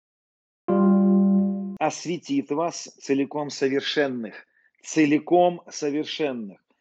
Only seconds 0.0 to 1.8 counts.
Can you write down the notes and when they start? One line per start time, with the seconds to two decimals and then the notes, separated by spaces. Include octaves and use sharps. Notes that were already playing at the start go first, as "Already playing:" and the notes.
0.68 G3 F4